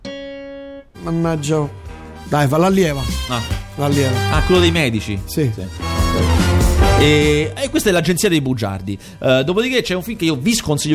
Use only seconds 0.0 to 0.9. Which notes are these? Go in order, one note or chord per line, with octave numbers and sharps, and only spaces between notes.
C#4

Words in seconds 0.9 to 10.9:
mannaggia. Dai, fa l'allieva, Ah, l'allieva. ah, quello dei medici. Sì. E, e questa è l'agenzia dei bugiardi. Eh, dopodiché c'è un film che io vi sconsiglio,